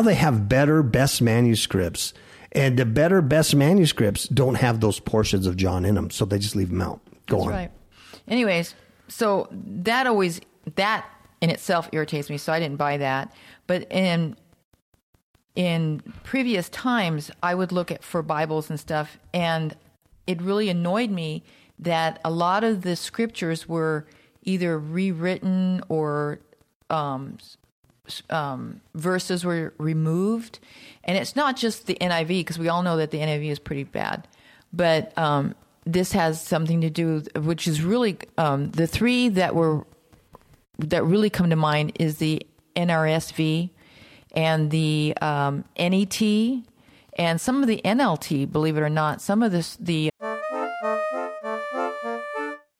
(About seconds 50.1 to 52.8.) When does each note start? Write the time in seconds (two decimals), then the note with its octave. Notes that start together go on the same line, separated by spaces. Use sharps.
50.22 A3 D5
50.41 D#5
50.51 C4 D#4 A4
50.62 F5
50.82 A3 D#5
51.13 C4 F4 A4
51.43 A3 D5
51.73 C4 F4 A4
52.04 A#3
52.35 D4 A4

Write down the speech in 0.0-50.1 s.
they have better, best manuscripts. And the better, best manuscripts don't have those portions of John in them, so they just leave them out. Go That's on. Right. Anyways, so that always that in itself irritates me, so I didn't buy that. But in in previous times, I would look at for Bibles and stuff, and it really annoyed me that a lot of the scriptures were either rewritten or um, um, verses were removed. And it's not just the NIV, because we all know that the NIV is pretty bad. But um, this has something to do, which is really um, the three that were that really come to mind is the NRSV and the um, NET and some of the NLT. Believe it or not, some of this, the